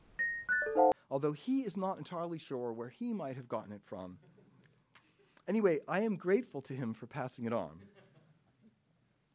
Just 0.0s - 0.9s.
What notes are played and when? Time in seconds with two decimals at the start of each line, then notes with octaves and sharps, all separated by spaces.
0.19 A#6
0.49 F#6 A6
0.62 A4 D5
0.75 D#4 A4 C5 F5 F#5 A5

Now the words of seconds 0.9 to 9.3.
although he is not entirely sure where he might have gotten it from. Anyway, I am grateful to him for passing it on.